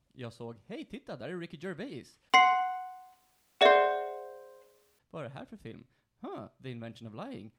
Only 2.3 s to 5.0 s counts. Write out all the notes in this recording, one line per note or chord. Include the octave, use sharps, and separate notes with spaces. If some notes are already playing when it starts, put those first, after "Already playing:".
F#5 C6 C7
G#4 C5 D5 E5 F#5